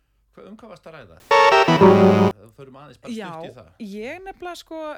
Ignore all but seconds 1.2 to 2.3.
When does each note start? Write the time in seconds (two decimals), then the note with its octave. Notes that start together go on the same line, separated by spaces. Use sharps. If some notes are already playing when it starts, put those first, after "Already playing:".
1.31 A4 A#4 C#5
1.52 G4 A#4 E5
1.68 E3 B3
1.81 G#2 F#3 G3